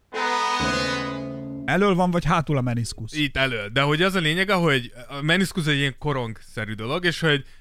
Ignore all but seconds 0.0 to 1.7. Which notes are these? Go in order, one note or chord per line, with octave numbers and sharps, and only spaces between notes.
G#3 B3 A4 A#5
D#2 C#3 A3 C5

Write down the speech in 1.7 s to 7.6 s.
Elől van, vagy hátul a meniszkusz? Itt elő. De hogy az a lényege, hogy a meniszkusz egy ilyen korongszerű dolog, és hogy